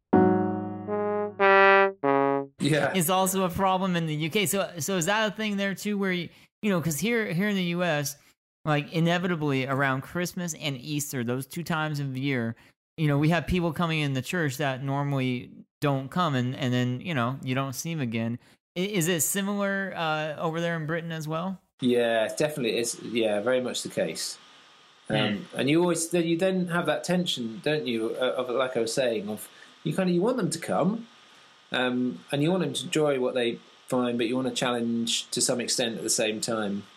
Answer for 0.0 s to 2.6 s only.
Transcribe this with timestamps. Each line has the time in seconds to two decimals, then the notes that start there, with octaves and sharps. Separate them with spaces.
0.13 G#2 F#3
0.88 G#3
1.39 G3
2.04 C#3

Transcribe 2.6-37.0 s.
yeah. it's also a problem in the UK. So, so is that a thing there too, where you, you know, because here here in the U.S., like inevitably around Christmas and Easter, those two times of the year, you know, we have people coming in the church that normally don't come, and and then you know you don't see them again. Is it similar uh, over there in Britain as well? Yeah, definitely. It's yeah, very much the case. Um. And you always you then have that tension, don't you? Of like I was saying, of you kind of you want them to come, um, and you want them to enjoy what they find, but you want to challenge to some extent at the same time.